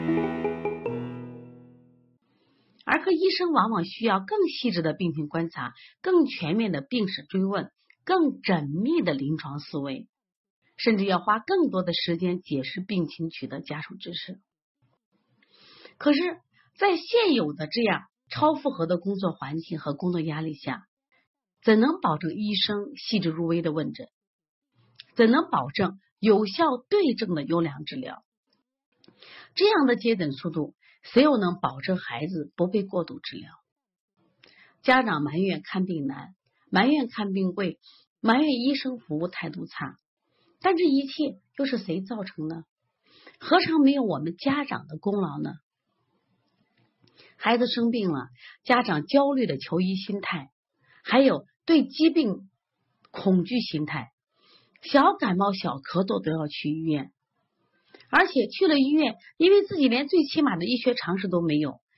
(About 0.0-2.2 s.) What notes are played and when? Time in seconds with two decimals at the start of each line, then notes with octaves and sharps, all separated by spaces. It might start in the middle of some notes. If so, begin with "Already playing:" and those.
Already playing: E2 E3
0.08 E4
0.17 G#4
0.24 G4
0.44 G#4
0.65 G#4
0.86 B2 A#4